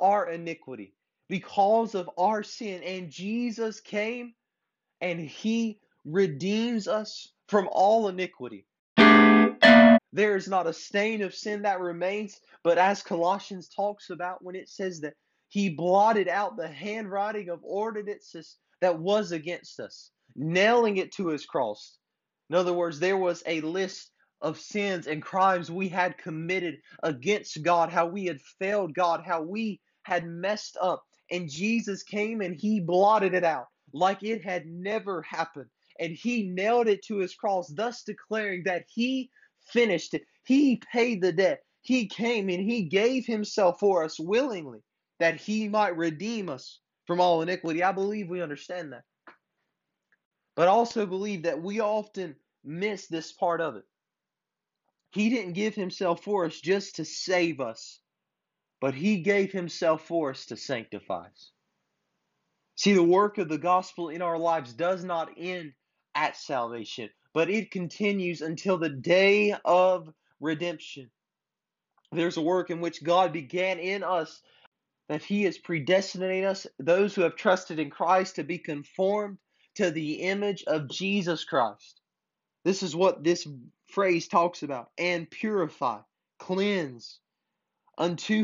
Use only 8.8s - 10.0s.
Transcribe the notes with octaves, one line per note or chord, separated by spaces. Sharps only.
A3 B3 D4 G4 G#4
A#3 B3 D5 E5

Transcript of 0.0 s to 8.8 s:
our iniquity, because of our sin. And Jesus came and he redeems us from all iniquity.